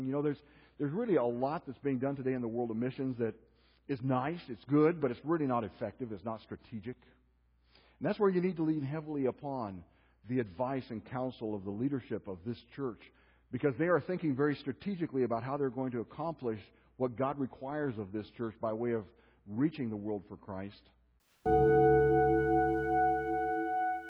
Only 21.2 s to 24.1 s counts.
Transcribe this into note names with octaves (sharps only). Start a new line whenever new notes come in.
C#2 D3 E4 A4 F#5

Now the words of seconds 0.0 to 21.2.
You know, there's, there's really a lot that's being done today in the world of missions that is nice, it's good, but it's really not effective, it's not strategic. And that's where you need to lean heavily upon the advice and counsel of the leadership of this church because they are thinking very strategically about how they're going to accomplish what God requires of this church by way of reaching the world for Christ.